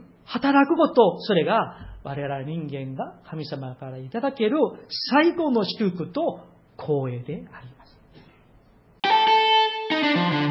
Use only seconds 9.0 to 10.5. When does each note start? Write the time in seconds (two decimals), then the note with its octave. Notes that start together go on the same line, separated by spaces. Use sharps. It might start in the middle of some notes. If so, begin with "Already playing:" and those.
9.05 G4
9.10 A4
9.28 A4
9.91 D#4
10.03 D4
10.16 F3
10.32 D3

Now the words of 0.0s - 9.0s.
働くこと、それが我々人間が神様からいただける最高の祝福と光栄であります。